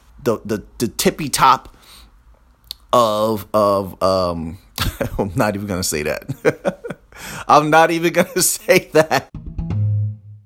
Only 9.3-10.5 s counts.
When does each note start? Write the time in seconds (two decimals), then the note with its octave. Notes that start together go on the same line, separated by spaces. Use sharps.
9.35 D#3
9.46 E3
9.58 E3
9.70 G#2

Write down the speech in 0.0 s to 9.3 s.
the the the tippy top of of um I'm not even gonna say that. I'm not even gonna say that.